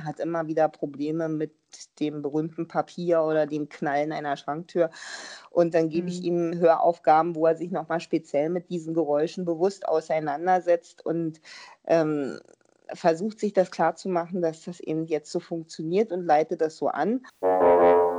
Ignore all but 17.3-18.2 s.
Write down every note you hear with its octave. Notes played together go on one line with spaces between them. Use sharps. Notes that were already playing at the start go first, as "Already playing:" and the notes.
F#2
F2
F2